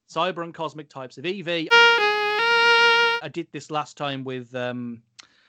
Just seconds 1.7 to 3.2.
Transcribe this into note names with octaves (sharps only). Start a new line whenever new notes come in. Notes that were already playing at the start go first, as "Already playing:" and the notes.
Already playing: A#4
G#4
A#4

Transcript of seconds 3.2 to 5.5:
I did this last time with um